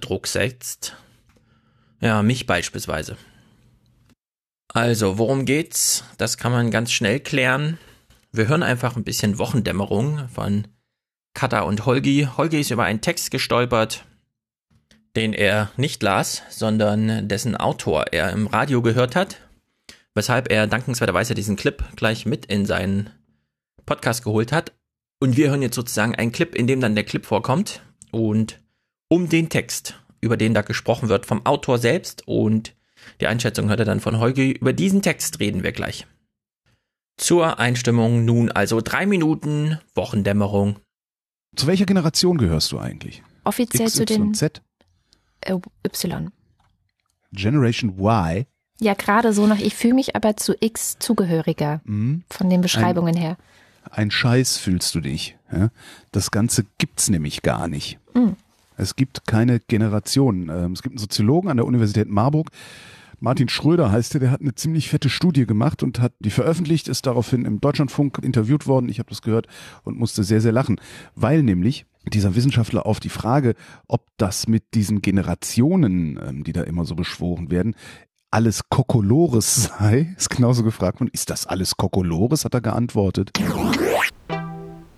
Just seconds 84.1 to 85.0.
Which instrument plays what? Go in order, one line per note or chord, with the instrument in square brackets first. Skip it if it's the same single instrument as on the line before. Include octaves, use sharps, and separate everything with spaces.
[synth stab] E3 E4 G4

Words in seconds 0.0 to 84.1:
Druck setzt. Ja, mich beispielsweise. Also, worum geht's? Das kann man ganz schnell klären. Wir hören einfach ein bisschen Wochendämmerung von Kata und Holgi. Holgi ist über einen Text gestolpert, den er nicht las, sondern dessen Autor er im Radio gehört hat, weshalb er dankenswerterweise diesen Clip gleich mit in seinen Podcast geholt hat. Und wir hören jetzt sozusagen einen Clip, in dem dann der Clip vorkommt und um den Text, über den da gesprochen wird, vom Autor selbst und die Einschätzung hört er dann von Holgi. Über diesen Text reden wir gleich. Zur Einstimmung nun also drei Minuten Wochendämmerung. Zu welcher Generation gehörst du eigentlich? Offiziell X, zu den Z? äh, Y. Generation Y. Ja, gerade so noch. Ich fühle mich aber zu X zugehöriger Mhm. von den Beschreibungen her. Ein Scheiß fühlst du dich. Ja? Das Ganze gibt's nämlich gar nicht. Mhm. Es gibt keine Generation. Ähm, Es gibt einen Soziologen an der Universität Marburg, Martin Schröder heißt der, der hat eine ziemlich fette Studie gemacht und hat die veröffentlicht, ist daraufhin im Deutschlandfunk interviewt worden. Ich habe das gehört und musste sehr, sehr lachen, weil nämlich dieser Wissenschaftler auf die Frage, ob das mit diesen Generationen, ähm, die da immer so beschworen werden, alles Kokolores sei, ist genauso gefragt worden, ist das alles Kokolores, hat er geantwortet.